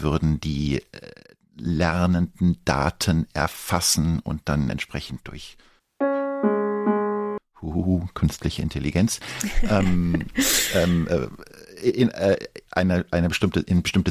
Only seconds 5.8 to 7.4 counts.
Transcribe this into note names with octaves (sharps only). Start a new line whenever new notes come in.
C#4
G#3
G#3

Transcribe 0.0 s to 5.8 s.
würden die äh, lernenden Daten erfassen und dann entsprechend durch